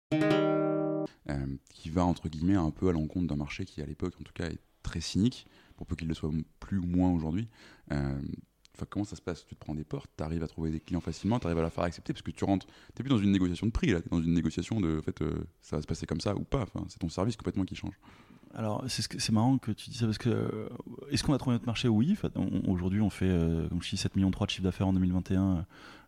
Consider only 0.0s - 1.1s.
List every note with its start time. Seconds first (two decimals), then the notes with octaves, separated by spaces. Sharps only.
0.12 D#3
0.21 G#3
0.30 G3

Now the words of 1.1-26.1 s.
euh, qui va entre guillemets un peu à l'encontre d'un marché qui à l'époque, en tout cas, est très cynique, pour peu qu'il le soit plus ou moins aujourd'hui. Euh, comment ça se passe? Tu te prends des portes, tu arrives à trouver des clients facilement, tu arrives à la faire accepter parce que tu rentres, tu plus dans une négociation de prix là, tu es dans une négociation de en fait euh, ça va se passer comme ça ou pas, enfin, c'est ton service complètement qui change. Alors c'est ce marrant que tu dis ça parce que euh, est-ce qu'on a trouvé notre marché? Oui, aujourd'hui on fait euh, comme je dis 7 millions 3 de chiffre d'affaires en 2021